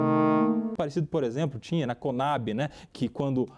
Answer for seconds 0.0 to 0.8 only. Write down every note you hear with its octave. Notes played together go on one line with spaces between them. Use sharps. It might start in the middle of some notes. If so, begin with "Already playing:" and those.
Already playing: C3 D#3 A3
A3
A#3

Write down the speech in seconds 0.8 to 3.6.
parecido, por exemplo, tinha na Conab, né, que quando